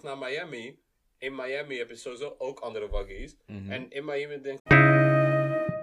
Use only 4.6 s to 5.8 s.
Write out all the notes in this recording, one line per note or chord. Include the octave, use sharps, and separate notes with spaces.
C#3 D#4 E4 D#5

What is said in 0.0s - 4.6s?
naar Miami. In Miami heb je sowieso ook andere waggies. Mhm. En in Miami denk